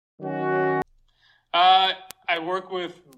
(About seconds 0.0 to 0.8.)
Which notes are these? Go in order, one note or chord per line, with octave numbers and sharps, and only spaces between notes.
D#3 F#3 C#4 F#4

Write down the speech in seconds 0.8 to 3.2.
Uh, I work with